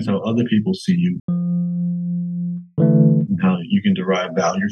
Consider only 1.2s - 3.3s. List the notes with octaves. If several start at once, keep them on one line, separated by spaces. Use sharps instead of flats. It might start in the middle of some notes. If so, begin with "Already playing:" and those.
F3
D3 E3 A3